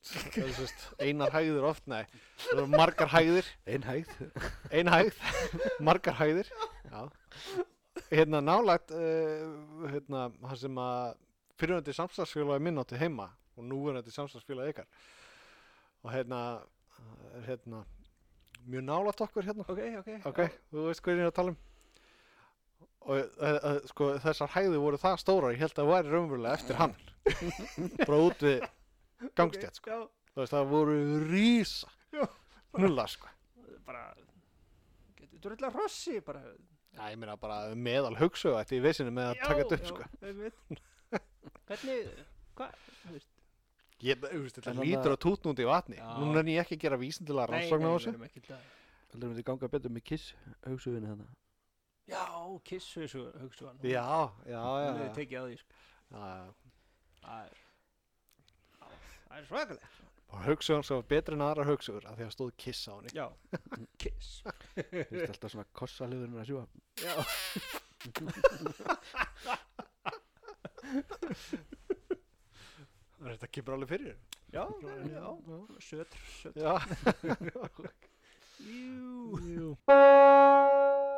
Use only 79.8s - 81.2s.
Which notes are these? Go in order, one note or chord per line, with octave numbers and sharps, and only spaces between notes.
C#4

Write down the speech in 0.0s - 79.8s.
veist, einar hæðir oft, nei það eru margar hæðir, Ein hægð ein hæð margar hæðir. Hérna nálægt uh, hérna, hann sem að fyrirvændi samstagsfélagi minn átti heima og nú er þetta samstagsfélagi ykkar. Og hérna, er hérna mjög nálægt okkur hérna. Ok, ok. Ok, þú veist hvað ég er að tala um. Og uh, uh, sko þessar hægði voru það stórar ég held að væri raunverulega eftir hann. Bara út við gangstjætt sko. já, þú veist það voru rísa Já. nulla sko. Bara getur drölla rossi bara Já, ég meina bara meðal hugsuga þetta í veisinu með að taka þetta upp sko. hvernig, hvað, þú veist. Ég, þú veist, þetta lítur að tútn út í vatni. Já. núna er ég ekki að gera vísindilega rannsókn á þessu. við erum ekki það Heldur við ganga betur með kiss hugsuðinu þannig já, kissu þessu hugsu hann já, já, já, hún hefði já, tekið að því sko. já, já. það er já, það er svakalegt og hugsugan sem var betri en aðra hugsugur að því að stóð kiss á henni. Já, kiss. Þú veist alltaf svona kossaliðurinn að sjúa já, þetta kemur alveg fyrir. Já, já. Sötr, sötr já, jú. Jú.